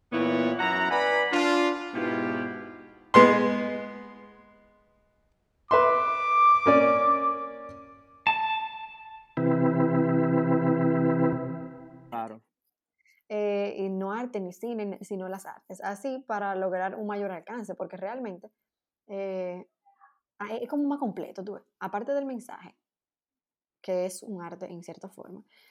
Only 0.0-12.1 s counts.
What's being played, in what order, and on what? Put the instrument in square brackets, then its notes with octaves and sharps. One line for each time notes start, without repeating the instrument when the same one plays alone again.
[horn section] A#2 E3 B3 E4 C#5 F#5
F#2 E4 F#5 A#5
B4 D5 F#5 G#5 B5
D4 F4
G#2 B2 B3 E4 F4 G4
[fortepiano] G#3 B3 C6
[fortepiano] B4 E5 C6 [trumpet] D6
[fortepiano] A#3 C#4 D5
[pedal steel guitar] A5
[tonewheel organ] C3 E3 C4 E4